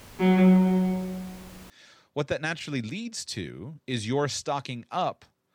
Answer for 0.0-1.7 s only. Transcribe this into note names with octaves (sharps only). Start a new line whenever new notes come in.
F#3